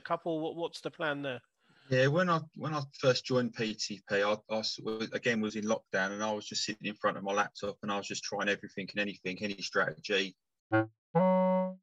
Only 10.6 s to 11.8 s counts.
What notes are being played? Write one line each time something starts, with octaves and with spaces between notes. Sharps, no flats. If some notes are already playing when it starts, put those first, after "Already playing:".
A2
E3
F#3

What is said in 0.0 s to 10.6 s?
couple? What, what's the plan there? Yeah, when I when I first joined PTP, I, I again was in lockdown, and I was just sitting in front of my laptop, and I was just trying everything and anything, any strategy,